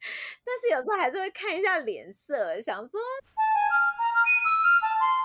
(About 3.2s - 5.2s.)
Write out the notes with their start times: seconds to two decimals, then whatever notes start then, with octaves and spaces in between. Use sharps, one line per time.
3.38 A5
3.54 G#5
3.71 F6
3.98 A#5
4.14 F6
4.25 D#7
4.45 E6
4.63 F6
4.82 A5
5.00 C6